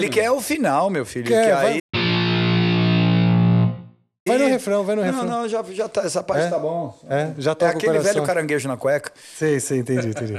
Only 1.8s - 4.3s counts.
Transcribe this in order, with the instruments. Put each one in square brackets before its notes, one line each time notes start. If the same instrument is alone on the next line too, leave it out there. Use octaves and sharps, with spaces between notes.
[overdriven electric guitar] A#2 F3